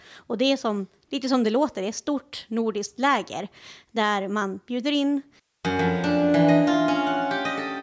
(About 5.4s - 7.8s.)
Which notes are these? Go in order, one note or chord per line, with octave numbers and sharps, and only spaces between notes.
F#2
F2
D4
E3
D#5
F4
C#4
F#5
G4
D#5
A4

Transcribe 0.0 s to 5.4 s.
Och det är som, lite som det låter, det är ett stort nordiskt läger där man bjuder in